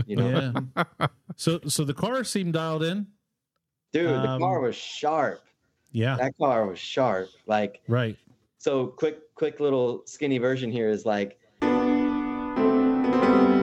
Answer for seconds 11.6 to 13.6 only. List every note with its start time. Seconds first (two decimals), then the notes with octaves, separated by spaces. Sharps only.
11.62 B3 D4
12.56 A3 C4
13.04 B3
13.13 C4
13.22 G3 B3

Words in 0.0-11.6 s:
You know, Yeah. so so the car seemed dialed in. dude, the Um, car was sharp. Yeah. That car was sharp. Like, right. so quick, quick little skinny version here is like,